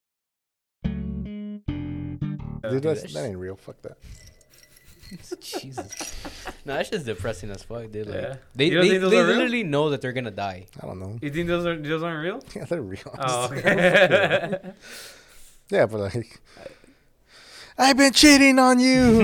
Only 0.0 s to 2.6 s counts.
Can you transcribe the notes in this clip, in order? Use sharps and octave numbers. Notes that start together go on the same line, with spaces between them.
C#2 F#3 A3
G#3
F1 F2 B2 D4
D3 G3
D1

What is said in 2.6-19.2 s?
dude. Dude, That's, that's that ain't real. Fuck that. Jesus. No, that's just depressing as fuck, dude. Like, Yeah. They, You they, think those they are real? literally know that they're gonna die. I don't know. You think those are those aren't real? Yeah, they're real. Oh, okay. Yeah, but like, I've been cheating on you.